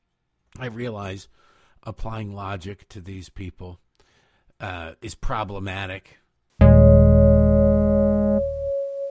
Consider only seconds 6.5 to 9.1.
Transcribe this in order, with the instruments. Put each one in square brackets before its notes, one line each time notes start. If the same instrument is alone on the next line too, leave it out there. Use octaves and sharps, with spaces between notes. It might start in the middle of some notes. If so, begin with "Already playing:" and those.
[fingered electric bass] D#1 [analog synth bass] G#3 [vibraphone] C#5